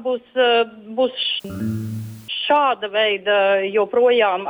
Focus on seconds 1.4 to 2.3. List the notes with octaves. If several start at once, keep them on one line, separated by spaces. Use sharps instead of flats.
G3
F#2
G2
A2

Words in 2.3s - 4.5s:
šāda veida joprojām